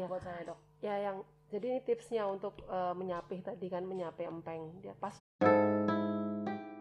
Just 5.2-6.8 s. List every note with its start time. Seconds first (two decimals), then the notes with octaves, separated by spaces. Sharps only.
5.41 G#2 E4 A4
5.88 E4
6.47 G4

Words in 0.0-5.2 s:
Iya. buat saya dok? Ya yang jadi ini tipsnya untuk eh, menyapih tadi kan menyapih empeng. Dia pas